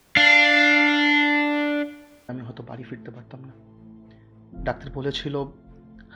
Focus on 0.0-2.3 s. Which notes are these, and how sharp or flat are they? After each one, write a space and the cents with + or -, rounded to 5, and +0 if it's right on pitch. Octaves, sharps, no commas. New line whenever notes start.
D4 +0 F5 +0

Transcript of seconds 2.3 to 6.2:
আমি হয়তো বাড়ি ফিরতে পারতাম না। ডাক্তার বলেছিল